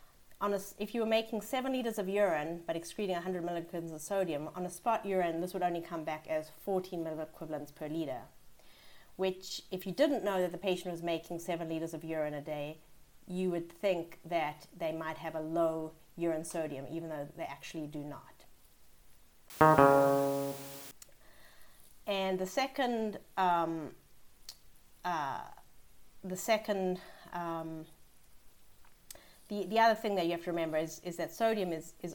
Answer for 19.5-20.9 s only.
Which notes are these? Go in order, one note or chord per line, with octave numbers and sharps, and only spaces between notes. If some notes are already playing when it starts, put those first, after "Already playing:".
D#3
C#3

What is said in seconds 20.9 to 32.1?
And the second, um, uh, the second, um, the, the other thing that you have to remember is, is that sodium is, is,